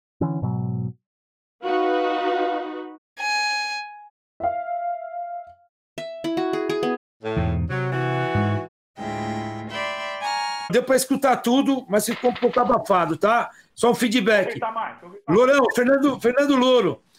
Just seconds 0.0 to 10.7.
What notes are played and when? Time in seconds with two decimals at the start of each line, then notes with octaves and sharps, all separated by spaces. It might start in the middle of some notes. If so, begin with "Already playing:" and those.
0.21 D3 E3 C#4
0.42 G#2 B2 F#3
1.63 D#4 F#4 B4 F5
3.19 G#5
4.40 E5 F5
5.98 E5
6.24 E4
6.37 F#4
6.53 G#4
6.69 G#4
6.83 B3
7.24 A2
7.36 E2 G#2 B2
7.70 C3 F#3
7.92 E3 F#4
8.35 G#2 G#3
8.98 D2 A2 G#3 E4 F4 G5
9.71 D5 E5 G5 B5 C6
10.20 G#5 A#5 C#6 F6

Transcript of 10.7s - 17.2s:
Deu para escutar tudo, mas ficou um pouco abafado, tá? Só um feedback. Lourão, Fernando, Fernando Louro,